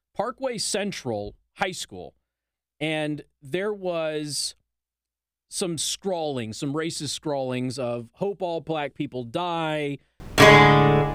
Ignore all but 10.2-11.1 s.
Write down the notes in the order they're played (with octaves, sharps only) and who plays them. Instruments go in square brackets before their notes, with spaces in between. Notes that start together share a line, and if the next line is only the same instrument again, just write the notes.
[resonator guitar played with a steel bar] A2 D3 G#3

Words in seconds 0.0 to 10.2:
Parkway Central High School, and there was some scrawling, some racist scrawlings of "Hope all black people die,"